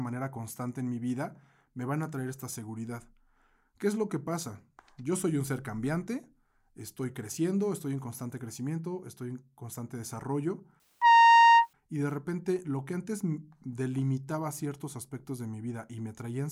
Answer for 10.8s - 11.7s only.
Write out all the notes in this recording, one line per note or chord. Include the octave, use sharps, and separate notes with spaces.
A#5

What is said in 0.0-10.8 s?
manera constante en mi vida, me van a traer esta seguridad. ¿Qué es lo que pasa? Yo soy un ser cambiante, estoy creciendo, estoy en constante crecimiento, estoy en constante desarrollo,